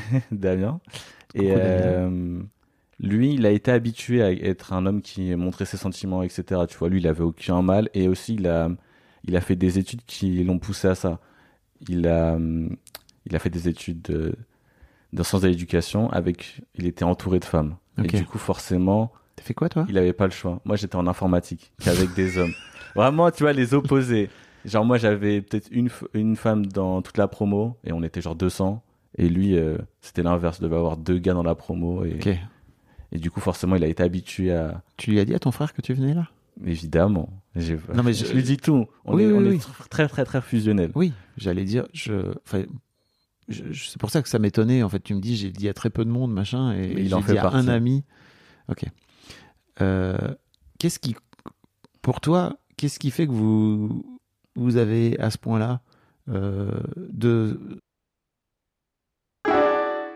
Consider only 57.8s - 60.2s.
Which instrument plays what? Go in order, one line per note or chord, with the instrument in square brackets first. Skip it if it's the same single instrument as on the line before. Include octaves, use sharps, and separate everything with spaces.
[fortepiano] G#4
E4
F#4
D4
D5